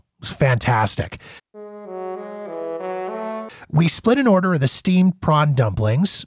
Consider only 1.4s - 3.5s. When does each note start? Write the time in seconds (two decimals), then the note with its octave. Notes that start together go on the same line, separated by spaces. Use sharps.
1.55 G#3
1.87 F#3
2.16 G#3
2.48 E3
2.79 F#3
3.09 A3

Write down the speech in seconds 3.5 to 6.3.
We split an order of the steamed prawn dumplings.